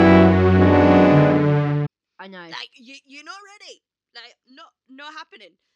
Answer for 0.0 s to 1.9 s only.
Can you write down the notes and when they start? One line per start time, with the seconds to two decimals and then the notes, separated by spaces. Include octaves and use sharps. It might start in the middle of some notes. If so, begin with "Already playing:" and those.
Already playing: F#2 E3 F#3 G3 B3 E4
0.57 D#3 G#3 B3 D4
1.10 D3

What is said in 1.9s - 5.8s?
I know. Like you, you're not ready. Like not not happening.